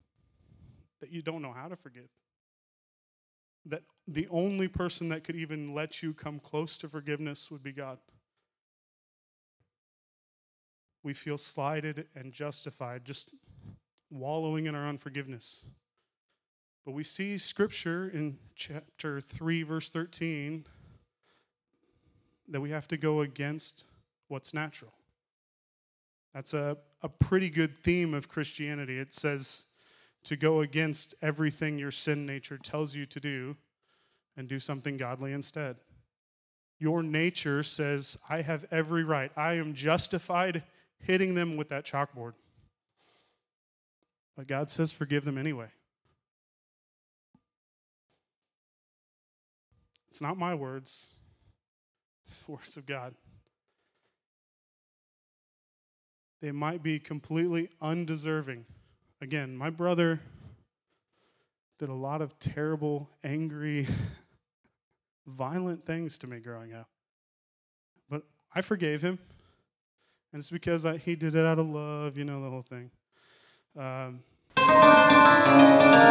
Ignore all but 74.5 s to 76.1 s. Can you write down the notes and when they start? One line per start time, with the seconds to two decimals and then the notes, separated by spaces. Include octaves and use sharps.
74.57 C5
74.68 D#4
74.82 D4
74.97 C5
75.10 D4
75.25 E4
75.46 C#3
75.59 D#5
75.80 D4
75.93 A#3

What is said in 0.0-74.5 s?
that you don't know how to forgive. That the only person that could even let you come close to forgiveness would be God we feel slighted and justified, just wallowing in our unforgiveness. But we see scripture in chapter 3, verse 13, that we have to go against what's natural. That's a, a pretty good theme of Christianity. It says to go against everything your sin nature tells you to do and do something godly instead. Your nature says, I have every right. I am justified hitting them with that chalkboard. But God says, forgive them anyway. It's not my words, it's the words of God. They might be completely undeserving. Again, my brother did a lot of terrible, angry, violent things to me growing up. But I forgave him. And it's because I, he did it out of love, you know, the whole thing. Um,